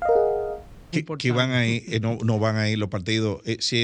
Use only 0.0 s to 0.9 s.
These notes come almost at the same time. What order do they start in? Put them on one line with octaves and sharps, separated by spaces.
F5 D#5 A#4 F#5 G#4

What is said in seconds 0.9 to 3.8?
que, importante. que van a ir, eh, no, no van a ir los partidos. si